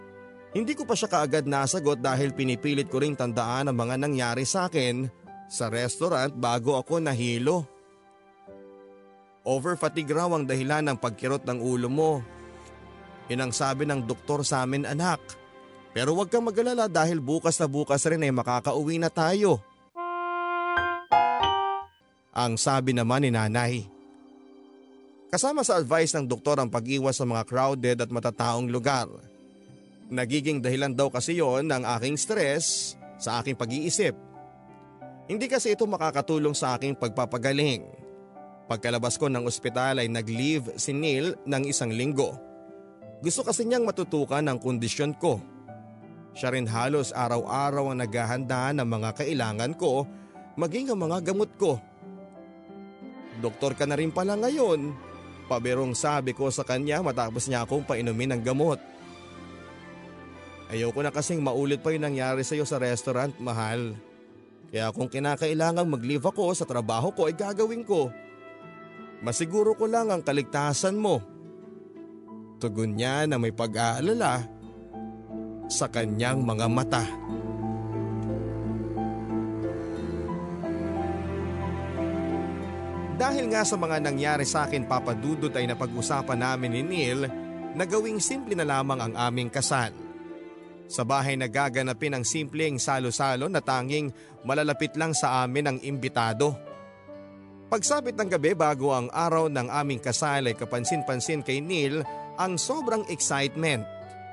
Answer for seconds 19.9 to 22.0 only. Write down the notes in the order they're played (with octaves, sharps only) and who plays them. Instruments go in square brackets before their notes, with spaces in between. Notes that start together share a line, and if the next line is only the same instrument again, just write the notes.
[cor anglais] F4
[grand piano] G6
[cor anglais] B3 [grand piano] F5 G#5
[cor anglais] G4 [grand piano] A#5 F#7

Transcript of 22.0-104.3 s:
Ang sabi naman ni nanay. Kasama sa advice ng doktor ang pag-iwas sa mga crowded at matataong lugar. Nagiging dahilan daw kasi yon ng aking stress sa aking pag-iisip. Hindi kasi ito makakatulong sa aking pagpapagaling. Pagkalabas ko ng ospital ay nag-leave si Neil ng isang linggo. Gusto kasi niyang matutukan ang kondisyon ko. Siya rin halos araw-araw ang naghahanda ng mga kailangan ko maging ang mga gamot ko. Doktor ka na rin pala ngayon. Paberong sabi ko sa kanya matapos niya akong painumin ng gamot. Ayoko na kasing maulit pa yung nangyari sa iyo sa restaurant, mahal. Kaya kung kinakailangang mag-leave ako sa trabaho ko ay gagawin ko. Masiguro ko lang ang kaligtasan mo. Tugon niya na may pag-aalala sa kanyang mga mata. Dahil nga sa mga nangyari sa akin papadudot ay napag-usapan namin ni Neil na gawing simple na lamang ang aming kasal. Sa bahay nagaganapin ang simpleng salo-salo na tanging malalapit lang sa amin ang imbitado. Pagsapit ng gabi bago ang araw ng aming kasal ay kapansin-pansin kay Neil ang sobrang excitement.